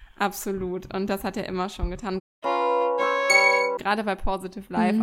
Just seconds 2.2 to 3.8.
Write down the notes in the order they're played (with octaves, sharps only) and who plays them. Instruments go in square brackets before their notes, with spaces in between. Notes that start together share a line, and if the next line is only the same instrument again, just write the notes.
[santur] C#4 B4 A#5 [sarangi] F4
[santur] C#4 C5 E6 [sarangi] C#5
[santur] G3 B4 [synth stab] C#7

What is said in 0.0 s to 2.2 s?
Absolut. Und das hat er immer schon getan.